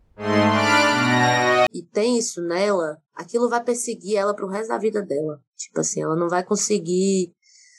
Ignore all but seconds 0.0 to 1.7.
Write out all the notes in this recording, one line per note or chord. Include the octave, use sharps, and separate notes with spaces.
G#2 G#3 A3 C6
D4 D5 B5 F6 F#6 D7
B2 A#6
F#4 D#5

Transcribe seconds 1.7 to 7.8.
e tem isso nela, aquilo vai perseguir ela pro resto da vida dela, tipo assim, ela não vai conseguir